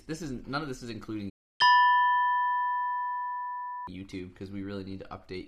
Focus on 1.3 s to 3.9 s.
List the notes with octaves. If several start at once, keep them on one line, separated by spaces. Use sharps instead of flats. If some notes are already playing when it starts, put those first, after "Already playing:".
B5 A6 G7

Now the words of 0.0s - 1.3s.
This is none of this is including